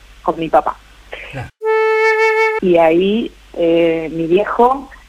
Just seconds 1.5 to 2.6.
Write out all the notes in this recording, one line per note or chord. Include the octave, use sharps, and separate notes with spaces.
A4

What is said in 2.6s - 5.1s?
Y ahí eh, mi viejo,